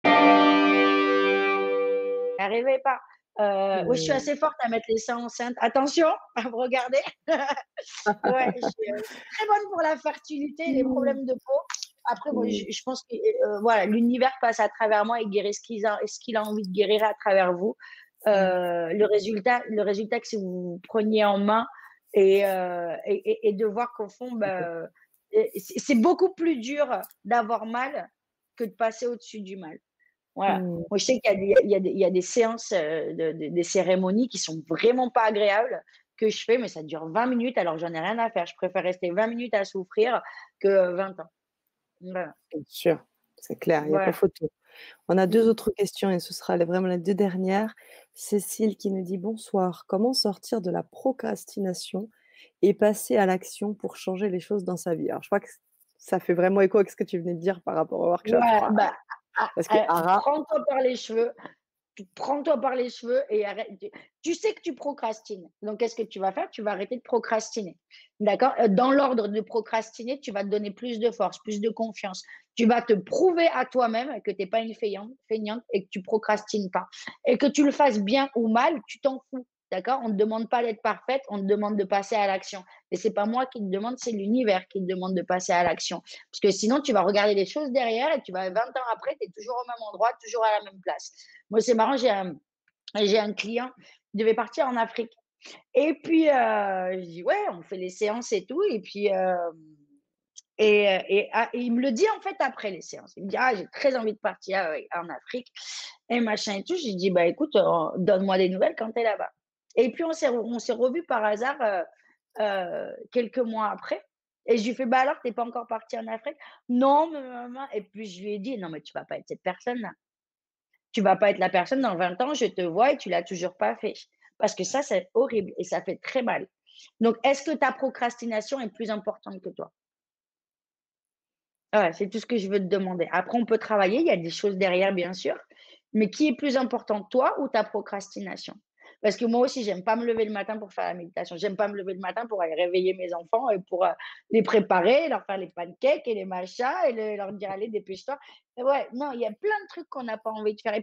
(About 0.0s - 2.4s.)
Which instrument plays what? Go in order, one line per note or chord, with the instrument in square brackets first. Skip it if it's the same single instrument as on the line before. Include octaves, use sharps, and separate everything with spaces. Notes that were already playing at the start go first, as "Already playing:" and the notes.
[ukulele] D4 D#5 F5 [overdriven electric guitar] G4 D5 [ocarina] B4